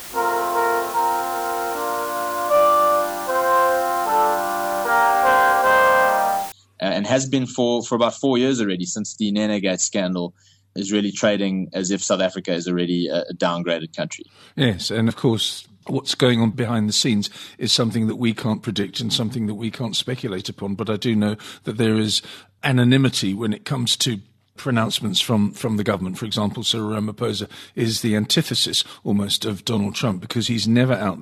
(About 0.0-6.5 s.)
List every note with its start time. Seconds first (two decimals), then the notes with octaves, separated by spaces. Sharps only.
0.14 A3 C4 F4 A#4
0.53 A#4
0.92 C4 F4 A#4
1.32 A#4
1.71 A#3 D4 F4
2.49 G3 D4 F4 D5
3.28 C4 F4 C5
4.06 G3 D4 F4 A4
4.84 A#3 D4 G4 A#4
5.24 C5
5.62 G3 A#3 D#4 G4 C5